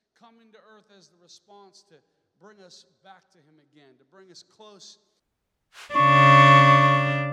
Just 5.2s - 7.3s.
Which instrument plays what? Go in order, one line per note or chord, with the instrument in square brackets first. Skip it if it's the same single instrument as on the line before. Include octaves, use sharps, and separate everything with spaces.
[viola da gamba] C#3 D4 [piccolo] C#6